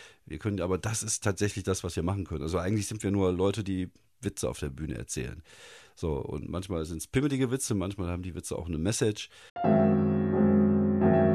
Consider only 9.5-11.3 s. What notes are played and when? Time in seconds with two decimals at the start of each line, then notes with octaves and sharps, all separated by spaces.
9.56 F5
9.64 F#2 D#3 G#3 C4 E5
10.33 F#2 D#3 G#3 C4
11.01 F#2 D#3 G#3 C4 E5
11.13 E5